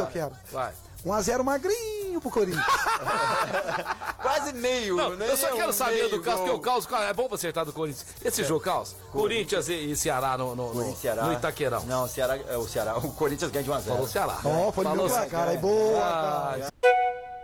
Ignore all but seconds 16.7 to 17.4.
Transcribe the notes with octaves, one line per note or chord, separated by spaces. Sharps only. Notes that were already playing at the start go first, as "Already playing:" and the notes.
B4 F#5